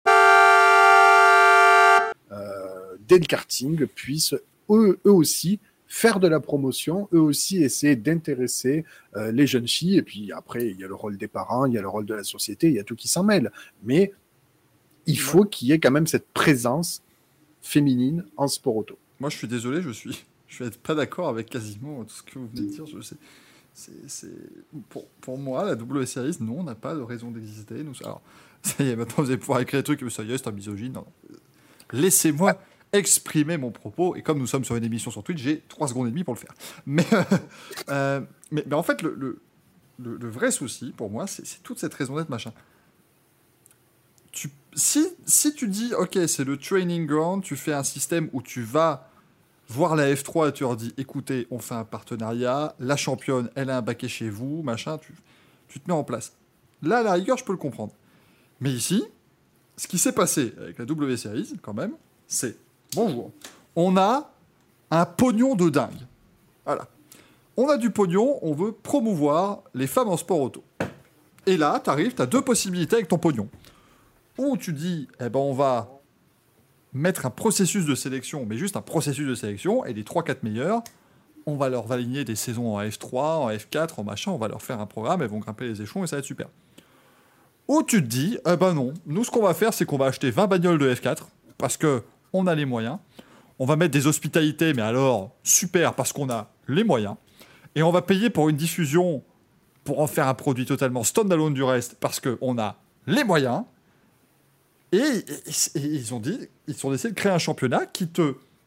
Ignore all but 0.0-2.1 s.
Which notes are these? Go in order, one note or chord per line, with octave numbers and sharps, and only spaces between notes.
G4 A4 F5 G5